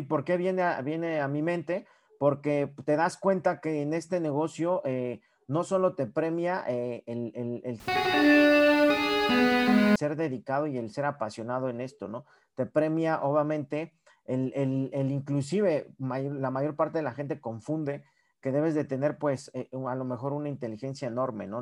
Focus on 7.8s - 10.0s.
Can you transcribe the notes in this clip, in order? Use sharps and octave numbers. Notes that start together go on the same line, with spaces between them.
F#4
G#4
F#4
D4
G#4
B3
G#3